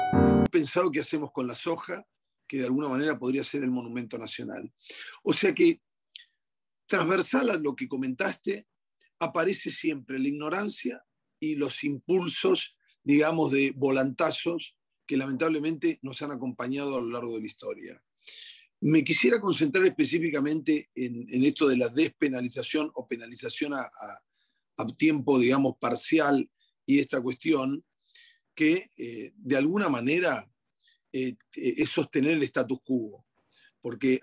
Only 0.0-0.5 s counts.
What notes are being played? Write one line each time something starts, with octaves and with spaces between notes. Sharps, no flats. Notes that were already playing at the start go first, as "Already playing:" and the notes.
Already playing: F#5
F2 D3 G3 A#3